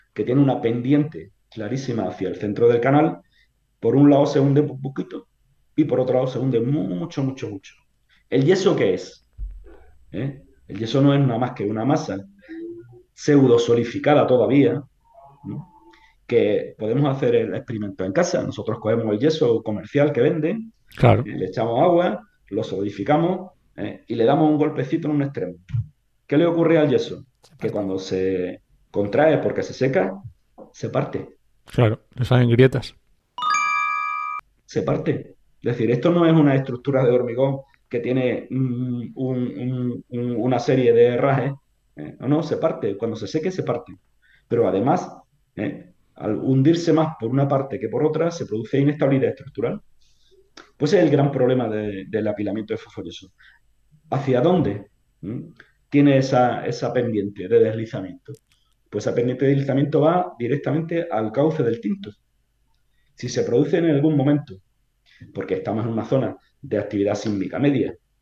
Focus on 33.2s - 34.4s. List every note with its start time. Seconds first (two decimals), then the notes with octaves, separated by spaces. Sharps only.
33.38 B5
33.42 D#6
33.46 D6
33.50 G#6
33.54 D7